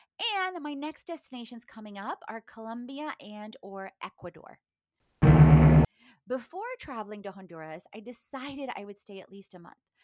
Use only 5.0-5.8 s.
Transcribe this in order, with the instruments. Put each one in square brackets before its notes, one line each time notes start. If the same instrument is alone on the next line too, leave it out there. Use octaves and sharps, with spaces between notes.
[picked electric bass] C#2 D3 D#3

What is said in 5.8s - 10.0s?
Before traveling to Honduras, I decided I would stay at least a month.